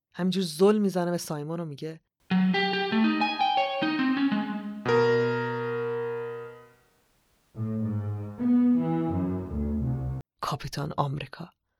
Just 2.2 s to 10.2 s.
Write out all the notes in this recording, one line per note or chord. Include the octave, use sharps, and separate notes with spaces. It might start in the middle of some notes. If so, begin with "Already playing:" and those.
F#3
G4
G4
A3
D#4
G#5
G5
C#5
D#4
C4
C#4
G#3
B2 A#4
A2
G#2
B3
E3
F#2
D2
C2